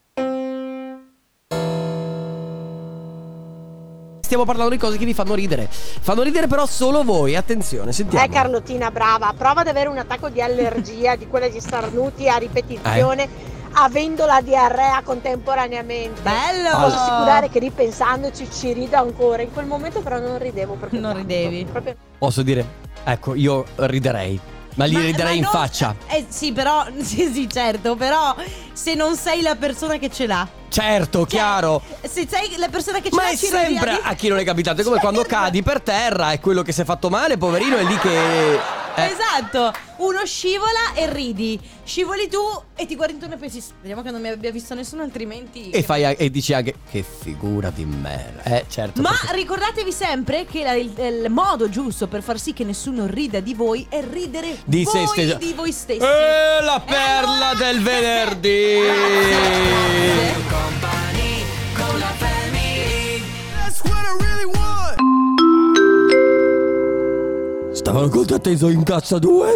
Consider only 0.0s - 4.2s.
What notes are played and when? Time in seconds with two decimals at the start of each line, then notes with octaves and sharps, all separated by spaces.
0.17 C4
1.51 D#2 A#2 E3 F5 A5 C#6